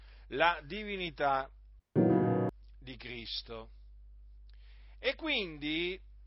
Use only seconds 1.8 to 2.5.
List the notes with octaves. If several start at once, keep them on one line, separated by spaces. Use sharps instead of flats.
A#2 D#3 F#3 B3 E4
C#3
B2